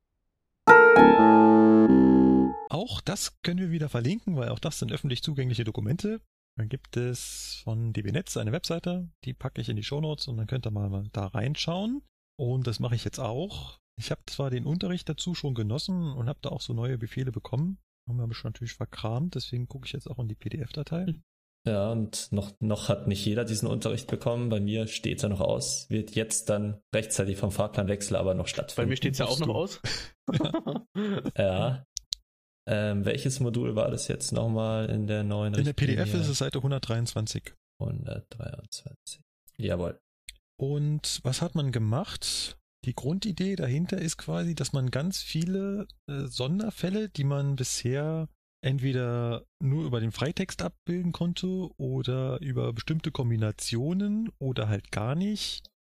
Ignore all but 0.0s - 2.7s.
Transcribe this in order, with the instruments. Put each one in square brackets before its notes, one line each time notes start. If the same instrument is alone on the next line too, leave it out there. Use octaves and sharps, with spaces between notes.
[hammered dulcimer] A4 A#4
[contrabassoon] D1 [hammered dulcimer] G#5 A5
[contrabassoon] A2
C2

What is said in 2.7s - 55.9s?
Auch das können wir wieder verlinken, weil auch das sind öffentlich zugängliche Dokumente. Dann gibt es von DB Netz eine Webseite, die packe ich in die Shownotes und dann könnt ihr mal, mal da reinschauen. Und das mache ich jetzt auch. Ich habe zwar den Unterricht dazu schon genossen und habe da auch so neue Befehle bekommen. Haben wir mich natürlich verkramt, deswegen gucke ich jetzt auch in die PDF-Datei. Ja, und noch, noch hat nicht jeder diesen Unterricht bekommen. Bei mir steht er noch aus. Wird jetzt dann rechtzeitig vom Fahrplanwechsel aber noch Bei stattfinden. mir steht's ja auch noch aus. Ja. Ähm, welches Modul war das jetzt nochmal in der neuen In der PDF Richtlinie? ist es Seite 123. 123. Jawohl. Und was hat man gemacht? Die Grundidee dahinter ist quasi, dass man ganz viele äh, Sonderfälle, die man bisher entweder nur über den Freitext abbilden konnte oder über bestimmte Kombinationen oder halt gar nicht,